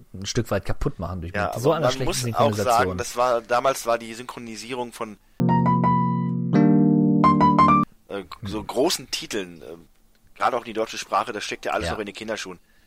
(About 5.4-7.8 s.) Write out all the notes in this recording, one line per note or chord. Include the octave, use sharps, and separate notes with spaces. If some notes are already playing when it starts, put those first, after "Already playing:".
Already playing: C3 F3 A#3
A#5
B5
B5
D#3 G3 A#3 D4
C6
B5
C6
D6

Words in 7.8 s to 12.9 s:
äh, so großen Titeln, äh, gerade auch die deutsche Sprache, das steckt ja alles Ja. noch in den Kinderschuhen.